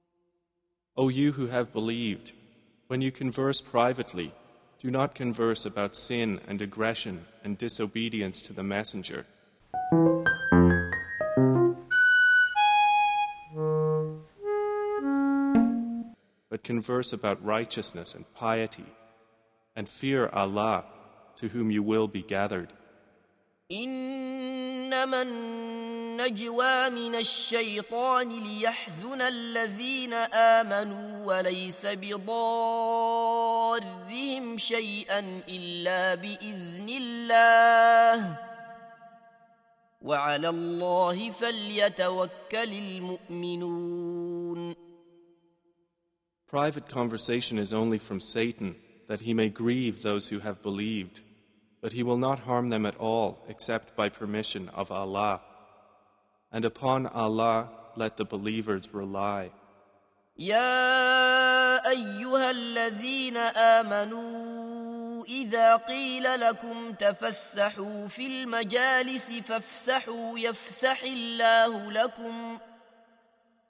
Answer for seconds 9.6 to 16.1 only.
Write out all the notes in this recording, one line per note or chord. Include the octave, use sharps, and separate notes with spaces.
F#5
E3
C5
G6
F2
G#6
A#6
D#5
C3
F4
F#6
G#5
D#3
G#4
C#4
A#3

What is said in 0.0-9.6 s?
O you who have believed, when you converse privately, do not converse about sin and aggression and disobedience to the Messenger,